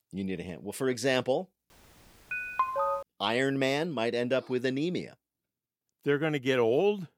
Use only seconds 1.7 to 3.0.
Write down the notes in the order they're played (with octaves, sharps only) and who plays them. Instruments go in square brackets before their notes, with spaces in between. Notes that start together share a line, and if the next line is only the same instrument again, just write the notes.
[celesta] F#6 D#7
[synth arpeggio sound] C6
[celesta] C#5 A5 D#6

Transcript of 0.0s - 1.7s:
you need a hint. Well, for example,